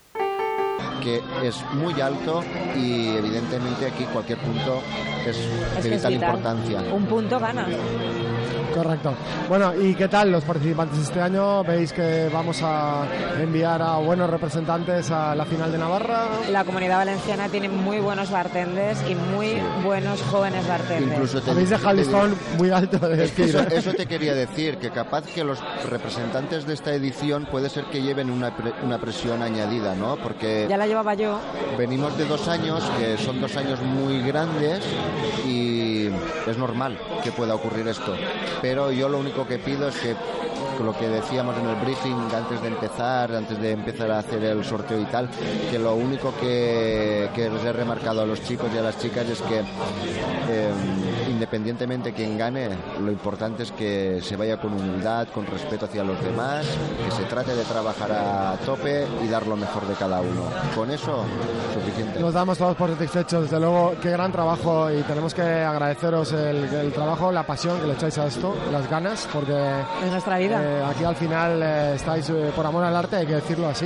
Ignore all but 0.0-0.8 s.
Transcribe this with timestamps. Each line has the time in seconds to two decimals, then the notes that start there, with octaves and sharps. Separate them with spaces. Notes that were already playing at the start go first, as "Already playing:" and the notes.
0.15 A4
0.19 G4
0.39 A4
0.58 G4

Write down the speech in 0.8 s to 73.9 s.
que es muy alto y evidentemente aquí cualquier punto es, Es de vital vital. importancia. Un punto gana. Correcto. Bueno, ¿y qué tal los participantes este año? ¿Veis que vamos a enviar a buenos representantes a la final de Navarra? La comunidad valenciana tiene muy buenos bartenders y muy buenos jóvenes bartenders. Incluso te- Habéis dejado el listón muy alto de. Eso, eso te quería decir, que capaz que los representantes de esta edición puede ser que lleven una, pre- una presión añadida, ¿no? Porque Ya la llevaba yo. venimos de dos años, que son dos años muy grandes y es normal que pueda ocurrir esto. Pero yo lo único que pido es que con lo que decíamos en el briefing antes de empezar, antes de empezar a hacer el sorteo y tal, que lo único que, que les he remarcado a los chicos y a las chicas es que eh, independientemente quien gane, lo importante es que se vaya con humildad, con respeto hacia los demás, que se trate de trabajar a tope y dar lo mejor de cada uno. Con eso, suficiente. Nos damos todos por satisfechos, desde luego, qué gran trabajo y tenemos que agradeceros el, el trabajo, la pasión que le echáis a esto, las ganas, porque Es nuestra vida. eh, aquí al final eh, estáis eh, por amor al arte, hay que decirlo así,